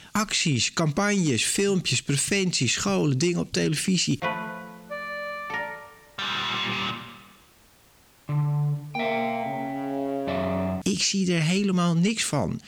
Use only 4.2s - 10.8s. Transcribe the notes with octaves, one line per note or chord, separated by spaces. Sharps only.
F3 A3 B4
D5
A4 A#4
A#2 G3
D3
A#3 E5 G5
C#3
F#2 D5 E5